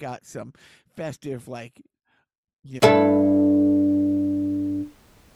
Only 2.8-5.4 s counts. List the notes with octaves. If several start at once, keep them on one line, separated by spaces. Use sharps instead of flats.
G2 E4 A4